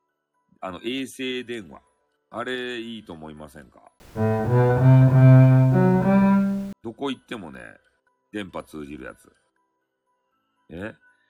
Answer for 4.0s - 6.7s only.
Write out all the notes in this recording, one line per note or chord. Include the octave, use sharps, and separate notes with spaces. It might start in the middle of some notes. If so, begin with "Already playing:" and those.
A2
B2
C3
C3
F#3
G3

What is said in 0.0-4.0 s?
あの、衛星電話。あれ、いいと思いませんか？